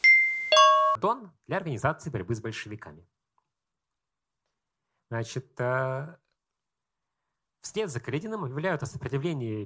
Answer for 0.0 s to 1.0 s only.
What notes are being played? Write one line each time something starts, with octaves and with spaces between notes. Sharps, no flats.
C7
D#5 C#6